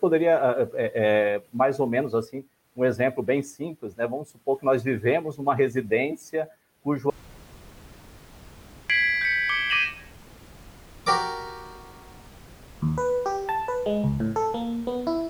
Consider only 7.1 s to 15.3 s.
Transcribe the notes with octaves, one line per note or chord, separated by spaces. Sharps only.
G#6 B6 C7 D7 F#7
G6 B6 C#7
D6 C#7 G7
D6 A#6 D#7 E7 F#7
F#4 G4 A#4 D5 D6
D#2
B4
G4
A5
B4
G#3
C#2
A2
A4
A#3
B3
E4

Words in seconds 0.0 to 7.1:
poderia, é, é, é, mais ou menos assim, um exemplo bem simples, né? Vamos supor que nós vivemos numa residência cujo